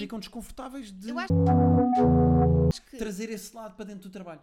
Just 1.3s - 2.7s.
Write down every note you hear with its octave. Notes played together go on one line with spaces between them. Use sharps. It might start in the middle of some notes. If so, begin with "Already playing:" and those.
Already playing: F#2 E3
B3
E2 C#3 E3 B3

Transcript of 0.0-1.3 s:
ficam desconfortáveis de